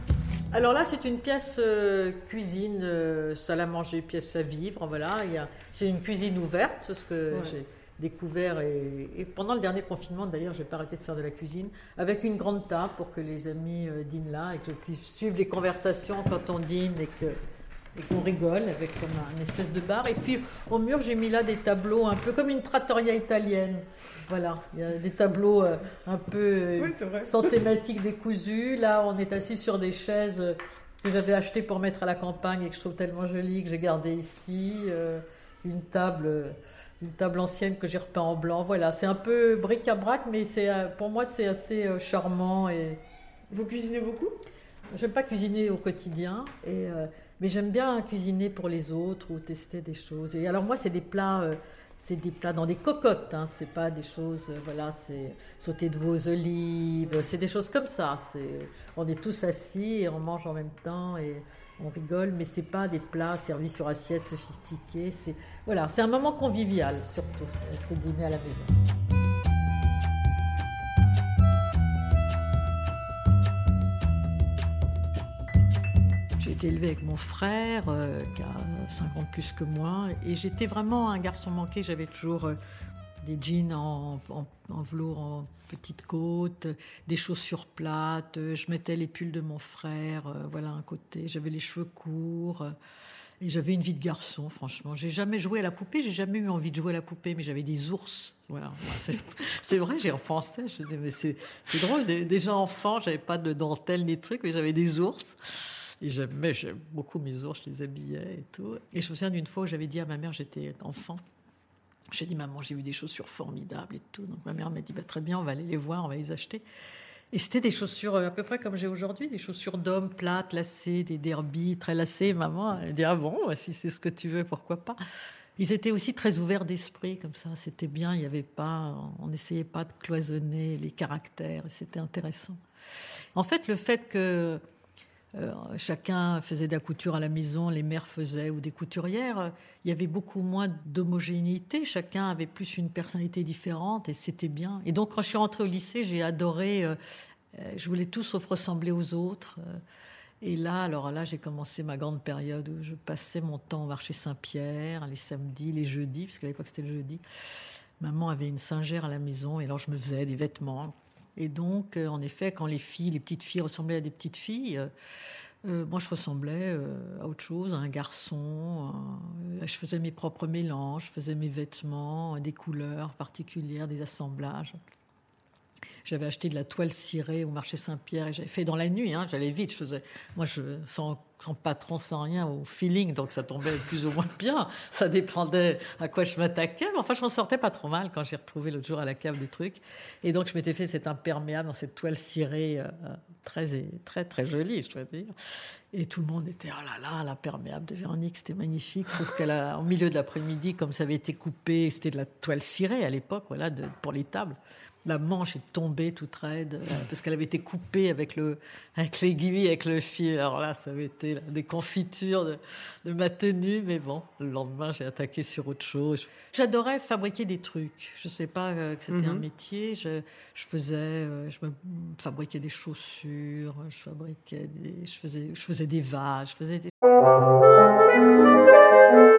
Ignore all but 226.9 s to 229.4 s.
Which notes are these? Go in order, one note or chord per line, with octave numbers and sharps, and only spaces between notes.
B3
C3
C3
C3 A4
G#3
G#3 A4
B4
B3 A4
G#2 A4
D5
G#3 C5
C5
G#3 D5
G#3 C5
B3 A4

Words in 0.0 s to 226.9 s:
Alors là, c'est une pièce euh, cuisine, euh, salle à manger, pièce à vivre. Voilà, c'est une cuisine ouverte parce que j'ai découvert et, pendant le dernier confinement d'ailleurs, j'ai pas arrêté de faire de la cuisine avec une grande table pour que les amis euh, dînent là et que je puisse suivre les conversations quand on dîne et que et qu'on rigole avec comme un, espèce de bar. Et puis au mur, j'ai mis là des tableaux un peu comme une trattoria italienne. Voilà, il y a des tableaux euh, un peu euh, sans thématique décousu. Là, on est assis sur des chaises euh, que j'avais achetées pour mettre à la campagne et que je trouve tellement jolies que j'ai gardées ici. une table, une table ancienne que j'ai repeint en blanc. Voilà, c'est un peu bric-à-brac, mais c'est pour moi c'est assez charmant et. Vous cuisinez beaucoup? J'aime pas cuisiner au quotidien et mais j'aime bien cuisiner pour les autres ou tester des choses. Et alors moi, c'est des plats, euh, c'est des plats dans des cocottes. Hein. C'est pas des choses, euh, voilà, c'est sauter de vos olives. C'est des choses comme ça. On est tous assis et on mange en même temps et on rigole. Mais c'est pas des plats servis sur assiette sophistiqués. C'est voilà, c'est un moment convivial surtout ce dîner à la maison. Été élevé avec mon frère, euh, qui a 50 ans plus que moi, et j'étais vraiment un garçon manqué. J'avais toujours euh, des jeans en, en, velours en petite côte, des chaussures plates. Je mettais les pulls de mon frère, euh, voilà un côté. J'avais les cheveux courts. et j'avais une vie de garçon, franchement. J'ai jamais joué à la poupée, j'ai jamais eu envie de jouer à la poupée, mais j'avais des ours. Voilà. C'est vrai, j'ai enfant Je dis, mais c'est drôle. Déjà enfant, j'avais pas de dentelle ni de trucs, mais j'avais des ours. Et j'aimais, j'aime beaucoup mes ours, je les habillais et tout. Et je me souviens d'une fois où j'avais dit à ma mère, j'étais enfant, j'ai dit, maman, j'ai vu des chaussures formidables et tout. Donc ma mère m'a dit, bah, très bien, on va aller les voir, on va les acheter. Et c'était des chaussures à peu près comme j'ai aujourd'hui, des chaussures d'homme plates, lacées, des derbies très lacées. Maman, elle dit ah bon, si c'est ce que tu veux, pourquoi pas? Ils étaient aussi très ouverts d'esprit, comme ça. C'était bien. Il y avait pas, on n'essayait pas de cloisonner les caractères. C'était intéressant. En fait, le fait que euh, chacun faisait de la couture à la maison, les mères faisaient ou des couturières. Il y avait beaucoup moins d'homogénéité. Chacun avait plus une personnalité différente et c'était bien. Et donc quand je suis rentrée au lycée, j'ai adoré. Euh, euh, je voulais tous sauf ressembler aux autres. Et là, alors là, j'ai commencé ma grande période où je passais mon temps au marché Saint-Pierre, les samedis, les jeudis, parce qu'à l'époque c'était le jeudi. Maman avait une singère à la maison et alors je me faisais des vêtements et donc, euh, en effet, quand les filles, les petites filles ressemblaient à des petites filles, euh, euh moi je ressemblais à autre chose, à un garçon. je faisais mes propres mélanges, je faisais mes vêtements, des couleurs particulières, des assemblages. J'avais acheté de la toile cirée au marché Saint-Pierre et j'avais fait dans la nuit. Hein, J'allais vite. Je faisais, moi, je sans, sans patron, sans rien, au feeling, donc ça tombait plus ou moins bien. Ça dépendait à quoi je m'attaquais, mais enfin, je m'en sortais pas trop mal quand j'ai retrouvé l'autre jour à la cave des trucs. Et donc, je m'étais fait cet imperméable dans cette toile cirée euh, très très très jolie, je dois dire. Et tout le monde était oh là là, l'imperméable de Véronique, c'était magnifique. Sauf qu'au milieu de l'après-midi, comme ça avait été coupé, c'était de la toile cirée à l'époque, voilà, de, pour les tables la manche est tombée toute raide euh, parce qu'elle avait été coupée avec le avec l'aiguille avec le fil. Alors là, ça avait été des confitures de, de, ma tenue, mais bon, le lendemain, j'ai attaqué sur autre chose. J'adorais fabriquer des trucs. Je sais pas euh, que c'était un mhm. métier. Je, je faisais, euh, je me fabriquais des chaussures, je fabriquais des, je faisais, je faisais des vases, je faisais des,